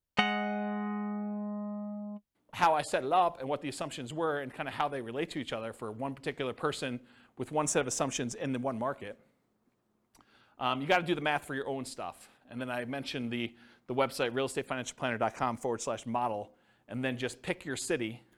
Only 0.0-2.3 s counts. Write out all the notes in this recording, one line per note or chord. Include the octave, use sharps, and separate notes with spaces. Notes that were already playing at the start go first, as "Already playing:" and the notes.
G#3 D#5 F#5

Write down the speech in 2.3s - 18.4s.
how I set it up and what the assumptions were and kind of how they relate to each other for one particular person with one set of assumptions in the one market. Um, you got to do the math for your own stuff. And then I mentioned the, the website, realestatefinancialplanner.com forward slash model, and then just pick your city.